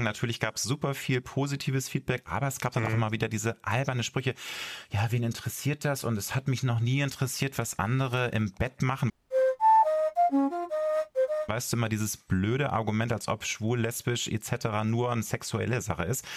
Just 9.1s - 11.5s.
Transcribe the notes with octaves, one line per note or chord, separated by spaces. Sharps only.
C5
A5
D#5
F5
C#4
F4
D#5
C5
D#5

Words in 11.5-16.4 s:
Weißt du immer dieses blöde Argument, als ob schwul, lesbisch etc. nur eine sexuelle Sache ist.